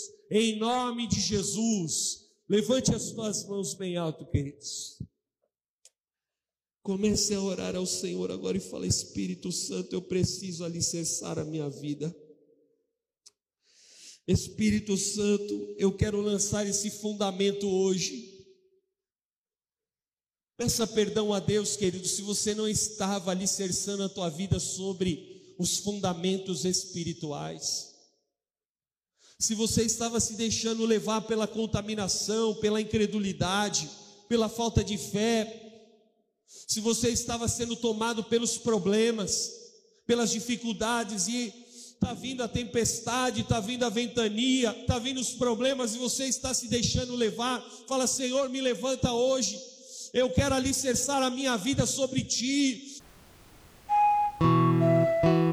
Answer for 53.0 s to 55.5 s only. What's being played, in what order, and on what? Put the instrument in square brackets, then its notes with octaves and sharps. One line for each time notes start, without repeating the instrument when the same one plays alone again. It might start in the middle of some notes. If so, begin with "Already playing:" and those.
[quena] G#5
[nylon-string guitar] B2 E3 [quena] C#6
[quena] E5
[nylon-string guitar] E3 F#4